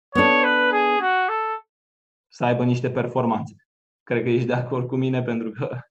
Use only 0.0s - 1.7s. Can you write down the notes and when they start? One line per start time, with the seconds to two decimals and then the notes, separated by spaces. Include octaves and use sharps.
0.15 B3 D4 A4 C#5
0.44 B4
0.72 G#4
1.01 F#4
1.29 A4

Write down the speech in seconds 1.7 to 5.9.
să aibă niște performanțe. Cred că ești de acord cu mine pentru că.